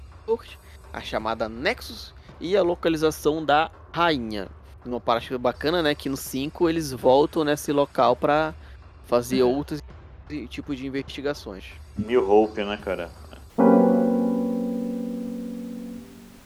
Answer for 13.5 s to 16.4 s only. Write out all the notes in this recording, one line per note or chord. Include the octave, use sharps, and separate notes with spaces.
F#3 A#3 C4 C#4 G4 B4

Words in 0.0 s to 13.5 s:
Lord, a chamada Nexus, e a localização da Rainha. Uma parte bacana, né, que no 5 eles voltam nesse local para fazer uhum. outras tipo de investigações. New Hope, né, cara?